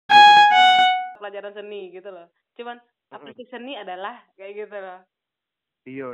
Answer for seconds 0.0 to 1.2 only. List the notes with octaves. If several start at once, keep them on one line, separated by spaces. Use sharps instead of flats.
G#5
F#5